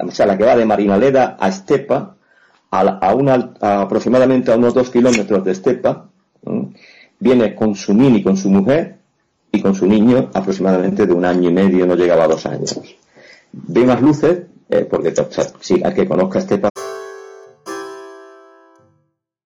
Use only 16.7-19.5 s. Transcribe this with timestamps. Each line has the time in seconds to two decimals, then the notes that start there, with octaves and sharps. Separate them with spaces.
16.76 G4 A4 C5 C#5 E5 F#5
17.66 E4 G4 C5 G#5 A5